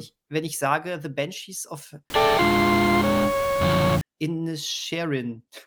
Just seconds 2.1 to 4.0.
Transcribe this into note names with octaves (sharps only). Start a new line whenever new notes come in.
G#4 A4 D5 E5 G5
G#3 D4 F4 G#4 C6
C#5
F#2 D3 F3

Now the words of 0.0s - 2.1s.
ich, wenn ich sage, The Banshees of